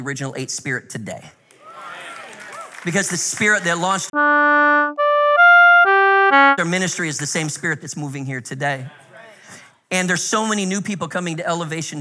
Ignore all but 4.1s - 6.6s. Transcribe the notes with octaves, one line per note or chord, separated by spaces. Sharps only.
D4
D5
F5
G4
C#4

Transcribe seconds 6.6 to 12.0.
our ministry is the same spirit that's moving here today. And there's so many new people coming to Elevation